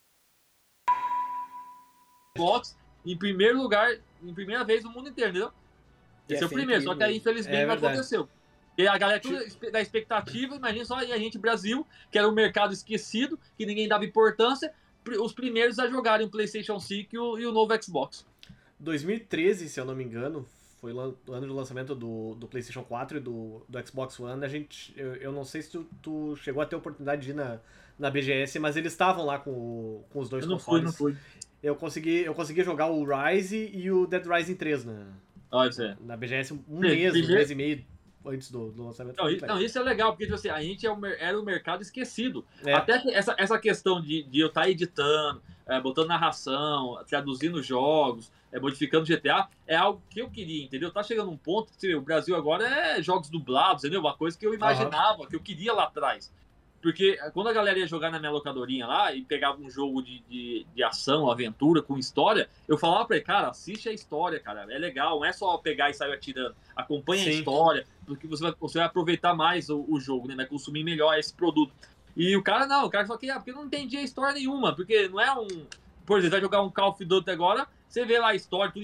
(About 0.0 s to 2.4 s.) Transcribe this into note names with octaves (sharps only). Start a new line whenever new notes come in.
B5